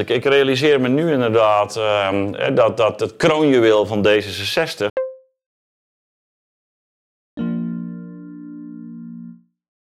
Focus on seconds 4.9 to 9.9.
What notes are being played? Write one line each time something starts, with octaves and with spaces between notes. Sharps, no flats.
C5
F3 A#3 D4